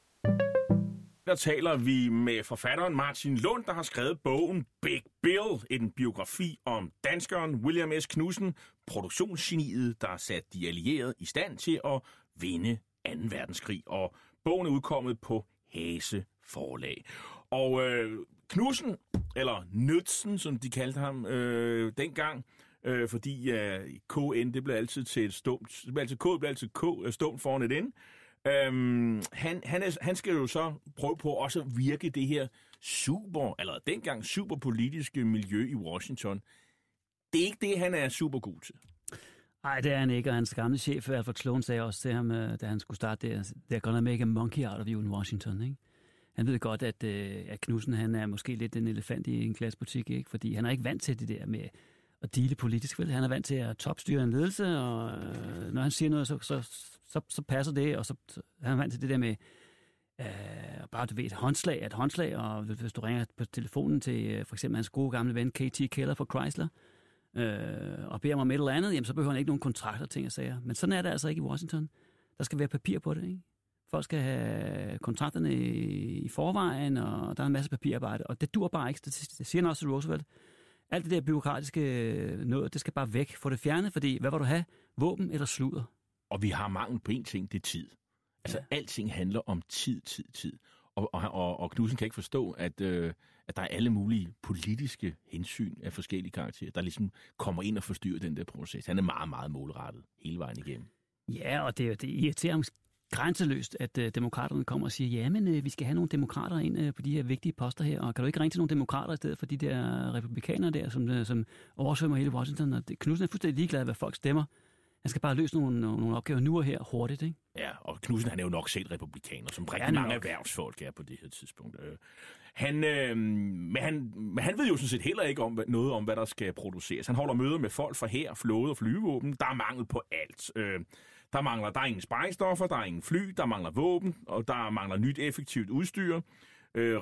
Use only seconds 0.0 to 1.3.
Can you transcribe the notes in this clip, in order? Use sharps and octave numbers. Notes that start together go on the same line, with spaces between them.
A2 E3 G3 D5
C#5
C5
A2 E3 G3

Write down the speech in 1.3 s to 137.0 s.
der taler vi med forfatteren Martin Lund, der har skrevet bogen Big Bill, en biografi om danskeren William S. Knudsen, produktionsgeniet, der har sat de allierede i stand til at vinde 2. verdenskrig, og bogen er udkommet på Hase forlag. Og øh, Knudsen, eller Nødsen, som de kaldte ham øh, dengang, øh, fordi øh, KN, det blev altid til et stumt, det blev altid K, det blev altid K, øh, stumt foran et N. Øhm, han, han, er, han skal jo så prøve på også at virke det her super, eller dengang superpolitiske miljø i Washington. Det er ikke det, han er super god til. Nej, det er han ikke, og hans gamle chef, Alfred Sloan, sagde også til ham, øh, da han skulle starte det, they're gonna make a monkey out of you in Washington, ikke? han ved godt, at, øh, at Knudsen han er måske lidt en elefant i en klassebutik, ikke? fordi han er ikke vant til det der med at dele politisk. Vel? Han er vant til at topstyre en ledelse, og øh, når han siger noget, så, så, så, så passer det, og så, så han er vant til det der med øh, bare, du ved, et håndslag er et håndslag, og hvis du ringer på telefonen til øh, for eksempel hans gode gamle ven KT Keller fra Chrysler, øh, og beder ham om et eller andet, jamen, så behøver han ikke nogen kontrakter, ting og sager. Men sådan er det altså ikke i Washington. Der skal være papir på det, ikke? Folk skal have kontrakterne i forvejen, og der er en masse papirarbejde, og det dur bare ikke. Det siger også Roosevelt. Alt det der byråkratiske noget, det skal bare væk. Få det fjernet, fordi hvad vil du have? Våben eller sludder? Og vi har mangel på én ting, det er tid. Altså, ja. alting handler om tid, tid, tid. Og, og, og, og Knudsen kan ikke forstå, at, øh, at der er alle mulige politiske hensyn af forskellige karakterer, der ligesom kommer ind og forstyrrer den der proces. Han er meget, meget målrettet hele vejen igennem. Ja, og det, det irriterer ham grænseløst, at øh, demokraterne kommer og siger, ja, men øh, vi skal have nogle demokrater ind øh, på de her vigtige poster her, og kan du ikke ringe til nogle demokrater i stedet for de der øh, republikanere der, som, øh, som oversvømmer hele Washington? Og det, Knudsen er fuldstændig ligeglad, hvad folk stemmer. Han skal bare løse nogle, nogle opgaver nu og her hurtigt, ikke? Ja, og Knudsen han er jo nok selv republikaner, som rigtig mange nok. erhvervsfolk er på det her tidspunkt. Øh, han, øh, men, han, men han ved jo sådan set heller ikke om, noget om, hvad der skal produceres. Han holder møder med folk fra her, flåde og flyvevåben. Der er mangel på alt. Øh, der mangler der er ingen sprængstoffer, der er ingen fly, der mangler våben, og der mangler nyt effektivt udstyr. Øh,